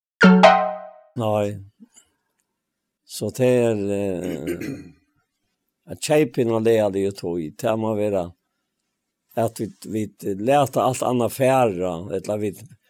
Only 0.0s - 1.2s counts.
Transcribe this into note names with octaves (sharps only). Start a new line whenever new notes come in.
F#3 A4 F6 G6
D#5 E5 F#5 G5 A#5 C6